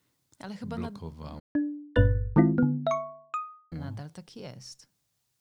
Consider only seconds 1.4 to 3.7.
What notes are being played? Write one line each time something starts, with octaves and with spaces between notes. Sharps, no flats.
D4
G1 G2 A#2 B4 F#6 A6
D#3 G#3 C4 E4 F4
D3 B3
E5 C#6
D#6